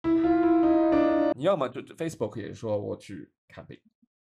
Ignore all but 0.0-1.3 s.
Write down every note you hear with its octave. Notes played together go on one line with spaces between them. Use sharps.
E4
F4
E4
D#4
D4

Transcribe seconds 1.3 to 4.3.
你要么就 Facebook 也说我去看病，